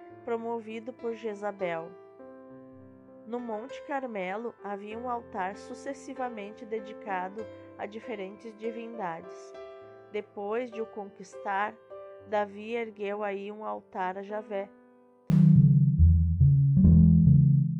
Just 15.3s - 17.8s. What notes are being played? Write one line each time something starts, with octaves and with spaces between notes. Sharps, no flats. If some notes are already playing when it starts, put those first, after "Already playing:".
Already playing: D#3 F#3
C#3
E2
C#3
F#3
E2 E3 G#3
C#3